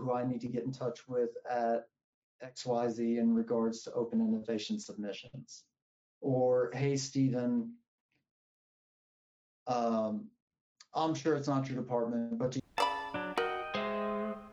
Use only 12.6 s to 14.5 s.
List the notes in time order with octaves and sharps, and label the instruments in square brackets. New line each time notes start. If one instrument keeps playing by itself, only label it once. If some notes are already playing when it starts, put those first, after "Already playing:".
[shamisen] C#3 D5 B5 [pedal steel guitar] A5
[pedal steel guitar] F#3 D4
[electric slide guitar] F#4 [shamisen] A#4 [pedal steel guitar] D#5 G5
[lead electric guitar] G#3 [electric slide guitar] C5 E5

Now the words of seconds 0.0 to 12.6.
who I need to get in touch with at XYZ in regards to open innovation submissions? Or, hey, Stephen, um, I'm sure it's not your department, but do